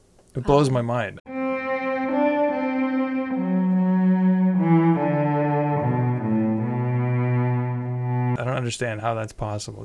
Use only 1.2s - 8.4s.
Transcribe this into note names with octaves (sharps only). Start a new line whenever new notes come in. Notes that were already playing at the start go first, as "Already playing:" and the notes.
C4
D4
C4
F#3
F#3
E3
D3
B2
A2
B2
B2